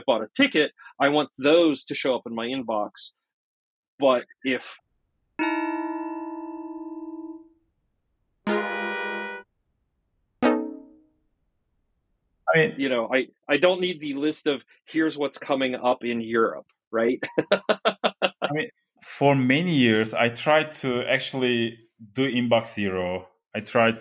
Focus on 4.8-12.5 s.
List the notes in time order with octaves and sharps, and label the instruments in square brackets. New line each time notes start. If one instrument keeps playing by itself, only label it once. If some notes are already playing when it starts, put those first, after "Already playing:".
[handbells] D#4 E4 A5
[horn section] G3 A#4 B4 [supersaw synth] G#3 F4
[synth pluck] B3 C#4 D#4 A4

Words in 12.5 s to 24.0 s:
I mean, you know, I I don't need the list of here's what's coming up in Europe, right? I mean, for many years, I tried to actually do inbox zero. I tried